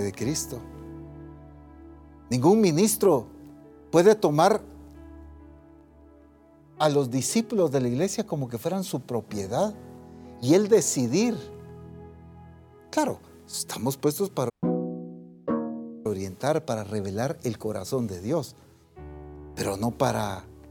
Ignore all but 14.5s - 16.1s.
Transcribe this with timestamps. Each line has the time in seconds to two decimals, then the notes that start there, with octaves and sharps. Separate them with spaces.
14.63 F3 B3 D#4 F#4
15.48 A#3 D#4 A#4 C#5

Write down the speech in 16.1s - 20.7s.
orientar, para revelar el corazón de Dios, pero no para